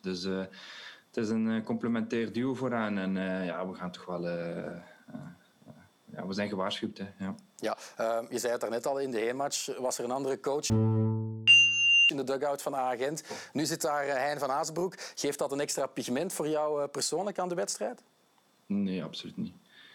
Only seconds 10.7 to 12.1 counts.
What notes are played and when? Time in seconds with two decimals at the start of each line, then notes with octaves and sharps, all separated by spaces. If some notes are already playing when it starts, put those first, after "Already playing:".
Already playing: A2
11.48 F7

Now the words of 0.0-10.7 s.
Dus uh, het is een complementair duo vooraan. En uh, ja, we gaan toch wel... Ja, we zijn gewaarschuwd. Hè. Ja. Ja, uh, je zei het daarnet al, in de heenmatch was er een andere coach